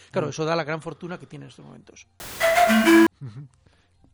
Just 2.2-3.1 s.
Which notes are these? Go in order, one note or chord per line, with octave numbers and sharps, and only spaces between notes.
E5
F5
A3
E4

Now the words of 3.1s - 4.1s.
Ujú.